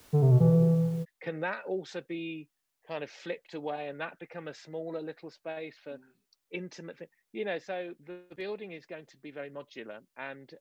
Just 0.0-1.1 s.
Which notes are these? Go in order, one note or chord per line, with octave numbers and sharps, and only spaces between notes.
D3
C3
B2
E3